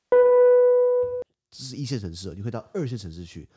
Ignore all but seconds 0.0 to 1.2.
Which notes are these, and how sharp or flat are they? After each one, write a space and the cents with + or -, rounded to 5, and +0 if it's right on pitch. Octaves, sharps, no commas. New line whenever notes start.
B4 +0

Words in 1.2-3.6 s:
这是一线城市，你会到二线城市去。